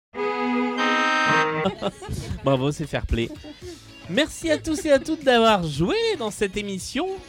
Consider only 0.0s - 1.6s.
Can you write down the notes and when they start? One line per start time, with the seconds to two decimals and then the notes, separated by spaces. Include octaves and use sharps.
0.16 B3 G#4
0.77 C4 D#4 G6
1.26 D#3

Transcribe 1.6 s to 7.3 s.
Bravo, c'est fair play. Merci à tous et à toutes d'avoir joué dans cette émission.